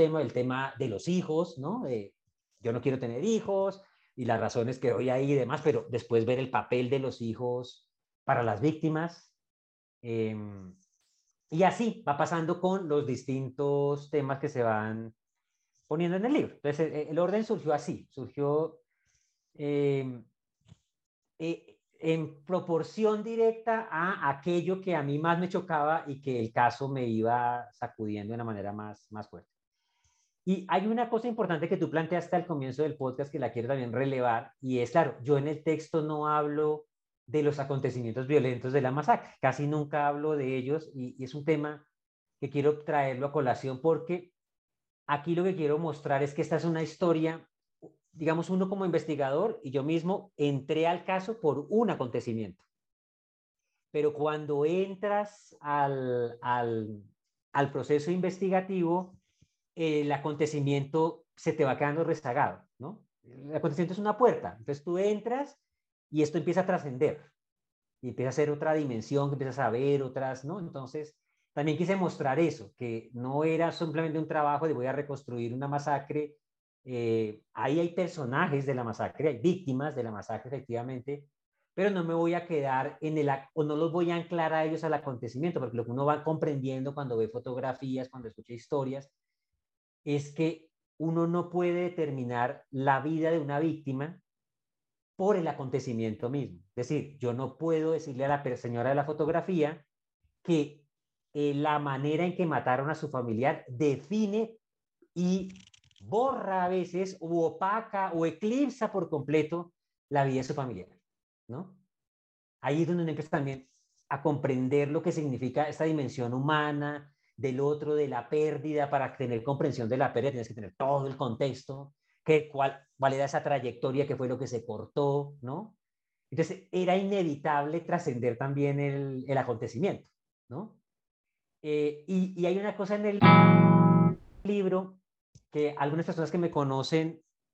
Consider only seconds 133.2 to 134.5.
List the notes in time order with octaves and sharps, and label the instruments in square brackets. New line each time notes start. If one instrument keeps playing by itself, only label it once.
[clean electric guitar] A#2 E3 F#3 G#3